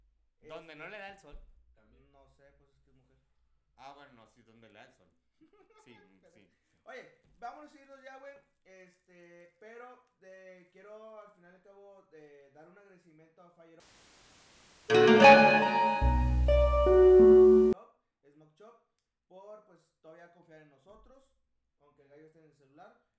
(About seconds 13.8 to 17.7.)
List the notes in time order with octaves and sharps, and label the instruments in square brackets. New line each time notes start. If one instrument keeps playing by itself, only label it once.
[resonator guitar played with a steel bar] A#2 F#4 [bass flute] A4
[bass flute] A3 [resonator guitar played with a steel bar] A#3
[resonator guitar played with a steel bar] G#3 D5 G#5 [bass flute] C#5
[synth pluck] A#5
B1
D5
F#4
A3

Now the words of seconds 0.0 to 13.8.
Donde no Este, le da el sol. También. No sé, pues es que es mujer. Ah, bueno, no, sí, donde sol. Sí, sí. Oye, vámonos a irnos ya, güey. Este, pero eh, quiero al final y al cabo de dar un agradecimiento a Fire